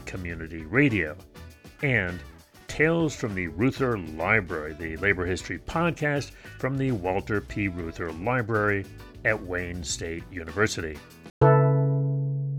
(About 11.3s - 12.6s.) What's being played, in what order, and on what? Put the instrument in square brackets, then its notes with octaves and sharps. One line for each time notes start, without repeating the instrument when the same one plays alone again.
[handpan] C#3 [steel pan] E4 A4 B4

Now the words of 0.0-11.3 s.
Community Radio, and Tales from the Reuther Library, the labor history podcast from the Walter P. Reuther Library at Wayne State University.